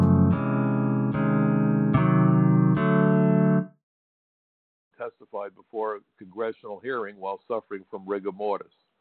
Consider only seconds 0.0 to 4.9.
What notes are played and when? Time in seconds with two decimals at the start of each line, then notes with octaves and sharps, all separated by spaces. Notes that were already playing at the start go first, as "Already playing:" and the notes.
Already playing: F#2 C#3 F3 A3
0.32 C3 E3 G#3 C#4
1.14 C3 D#3 G#3 C#4
1.94 C3 D#3 F#3
2.77 D3 F#3 A3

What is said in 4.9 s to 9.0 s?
testified before a congressional hearing while suffering from rigor mortis.